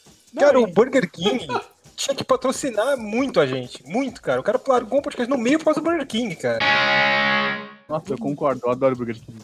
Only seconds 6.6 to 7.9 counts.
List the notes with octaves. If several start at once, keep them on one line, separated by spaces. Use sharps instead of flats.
G#3 C#4